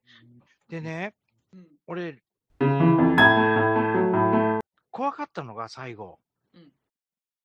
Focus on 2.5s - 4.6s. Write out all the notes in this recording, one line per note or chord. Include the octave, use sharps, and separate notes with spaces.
C#3
E3
F2
A2 G#6
A3
A2
A3
F#3
A2
A3